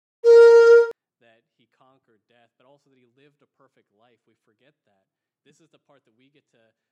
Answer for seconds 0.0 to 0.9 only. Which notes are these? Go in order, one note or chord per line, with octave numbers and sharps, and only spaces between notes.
A#4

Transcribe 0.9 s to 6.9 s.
That he conquered death, but also that he lived a perfect life. We forget that. This is the part that we get to